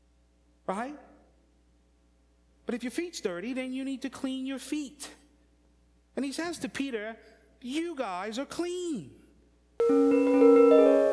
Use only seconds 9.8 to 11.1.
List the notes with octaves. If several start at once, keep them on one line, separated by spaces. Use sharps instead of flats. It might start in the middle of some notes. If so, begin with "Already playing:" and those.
Already playing: A#4
C#4
C#4 B4
B4
C#4
A#4
C#4 B4
D#5
G#4
C#5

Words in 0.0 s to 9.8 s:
Right? But if your feet's dirty, then you need to clean your feet. And he says to Peter, You guys are clean.